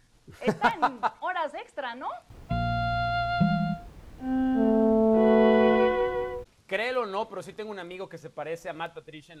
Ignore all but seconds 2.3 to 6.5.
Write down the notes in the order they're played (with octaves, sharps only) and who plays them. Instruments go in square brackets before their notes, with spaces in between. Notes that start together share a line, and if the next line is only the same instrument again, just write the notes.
[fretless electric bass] A#1 [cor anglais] F5
[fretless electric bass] E3 G3 G#3
[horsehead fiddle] C4
[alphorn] A3
[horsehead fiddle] F#4 B4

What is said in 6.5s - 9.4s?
Créelo o no, pero sí tengo un amigo que se parece a Matt Patricia en